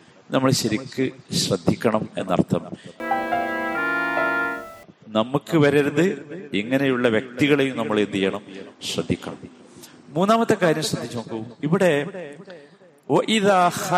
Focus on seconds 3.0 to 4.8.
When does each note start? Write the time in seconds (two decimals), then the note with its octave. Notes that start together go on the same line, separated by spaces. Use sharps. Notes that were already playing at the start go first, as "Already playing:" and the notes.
Already playing: C3 E3 A#3 E4
3.11 G5
3.32 F5
3.74 E3 A#3 C#4 F4 A#4
4.17 E5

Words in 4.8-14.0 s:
നമുക്ക് വരരുത് ഇങ്ങനെയുള്ള വ്യക്തികളെയും നമ്മൾ എന്ത് ചെയ്യണം? ശ്രദ്ധിക്കണം. മൂന്നാമത്തെ കാര്യം ശ്രദ്ധിച്ചു നോക്കൂ. ഇവിടെ